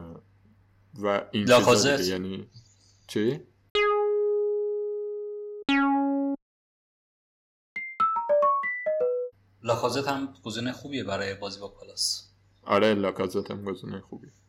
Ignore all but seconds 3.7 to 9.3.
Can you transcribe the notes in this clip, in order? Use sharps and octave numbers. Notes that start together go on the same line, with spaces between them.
G#4
C#4
C7
E6
A#5
D5
C#6
B6
D#5
B4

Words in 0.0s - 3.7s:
و این یعنی چی؟